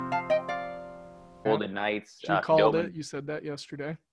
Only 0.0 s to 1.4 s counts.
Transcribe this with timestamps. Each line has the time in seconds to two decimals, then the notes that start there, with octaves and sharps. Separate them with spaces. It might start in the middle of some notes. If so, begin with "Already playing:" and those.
Already playing: C3 F3 C4
0.12 F5 A5
0.30 D#5 G5
0.48 D5 F5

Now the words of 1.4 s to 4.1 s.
Golden Knights. You uh, called it. You said that yesterday.